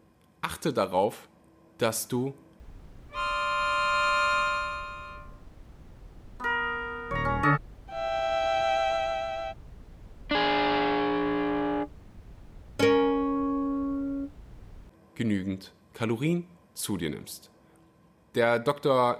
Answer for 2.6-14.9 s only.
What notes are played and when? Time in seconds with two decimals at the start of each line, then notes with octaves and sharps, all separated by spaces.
3.13 D5 C6 D#6 F6
6.40 B3 A#4
7.11 D#1 C#5 A#5
7.25 C#4
7.43 D3 C#4 A4 D#5
7.94 E5 G5
10.31 D4 G#4
12.79 C#4 A#4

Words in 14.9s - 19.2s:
genügend Kalorien zu dir nimmst. Der Dr.